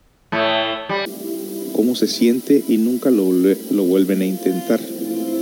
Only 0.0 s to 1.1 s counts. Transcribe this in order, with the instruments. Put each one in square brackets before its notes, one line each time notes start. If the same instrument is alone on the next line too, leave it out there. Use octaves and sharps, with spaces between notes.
[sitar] A2 A3
G3